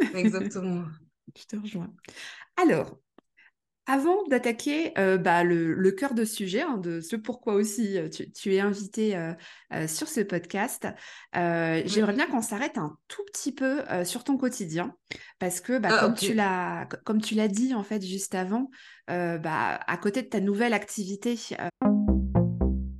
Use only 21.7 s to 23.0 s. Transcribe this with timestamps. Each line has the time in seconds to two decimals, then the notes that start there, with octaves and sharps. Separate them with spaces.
21.82 G#3 C4
22.08 C2
22.35 A#2 F3
22.61 C2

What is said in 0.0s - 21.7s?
Exactement. je te rejoins. Alors, avant d'attaquer euh, bah, le, cœur de sujet, hein, de ce pourquoi aussi euh, tu, es invité euh, sur ce podcast, j'aimerais bien qu'on s'arrête un tout petit peu sur ton quotidien, parce que bah, ah, comme tu l'as dit en fait juste avant, bah, à côté de ta nouvelle activité